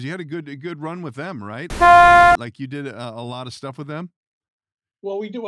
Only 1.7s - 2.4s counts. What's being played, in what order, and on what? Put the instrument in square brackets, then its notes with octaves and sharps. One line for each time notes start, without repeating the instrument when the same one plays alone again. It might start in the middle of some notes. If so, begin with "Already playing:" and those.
[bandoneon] F4